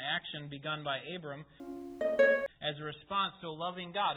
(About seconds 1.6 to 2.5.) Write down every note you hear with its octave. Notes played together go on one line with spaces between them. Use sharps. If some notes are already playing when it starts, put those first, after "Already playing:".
Already playing: C#4 F4
D#5
C#5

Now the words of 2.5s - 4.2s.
as a response to a loving God.